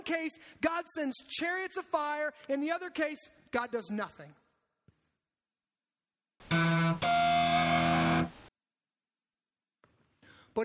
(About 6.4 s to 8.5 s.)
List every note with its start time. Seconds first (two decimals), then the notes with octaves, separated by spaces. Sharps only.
6.51 E3
7.03 E2 F5